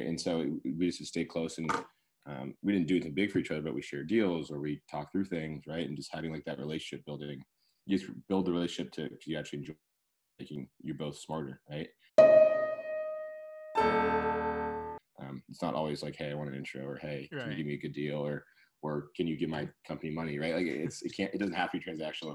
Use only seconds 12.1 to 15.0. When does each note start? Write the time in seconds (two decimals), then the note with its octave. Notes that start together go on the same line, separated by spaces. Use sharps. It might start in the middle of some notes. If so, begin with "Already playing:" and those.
12.18 D#5
13.75 D#1 A4 A5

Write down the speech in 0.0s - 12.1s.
And so we just stay close and um, we didn't do anything big for each other, but we shared deals or we talk through things, right? And just having like that relationship building, you just build the relationship to, to you actually enjoy making you both smarter, right?